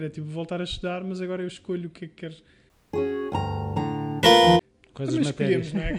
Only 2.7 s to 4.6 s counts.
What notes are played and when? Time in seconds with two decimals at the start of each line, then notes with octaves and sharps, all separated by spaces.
2.93 C#4 F#4 G#4
3.32 D2 G2 A#5
3.76 A2 D3 A#5
4.23 A3 A#3 F4 A#4 B4
4.43 D#2 F3